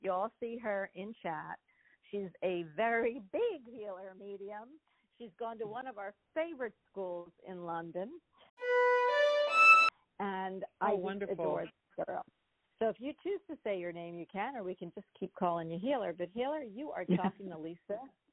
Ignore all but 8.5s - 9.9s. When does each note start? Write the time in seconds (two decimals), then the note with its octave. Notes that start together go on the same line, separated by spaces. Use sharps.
8.60 B4
9.10 D5
9.50 E6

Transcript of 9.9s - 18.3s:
and oh, I Oh, just wonderful. adore this girl. So if you choose to say your name, you can, or we can just keep calling you Healer. But Healer, you are talking to Lisa